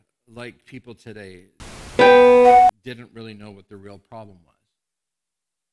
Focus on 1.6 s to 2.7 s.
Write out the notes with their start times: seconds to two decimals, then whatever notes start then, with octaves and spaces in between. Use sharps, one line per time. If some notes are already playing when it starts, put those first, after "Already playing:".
1.99 B3 G5
2.45 F#5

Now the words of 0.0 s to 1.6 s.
like people today,